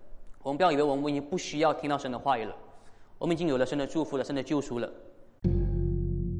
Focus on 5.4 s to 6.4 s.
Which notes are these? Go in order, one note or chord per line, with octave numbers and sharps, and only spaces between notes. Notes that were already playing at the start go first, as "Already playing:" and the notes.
F#1 F3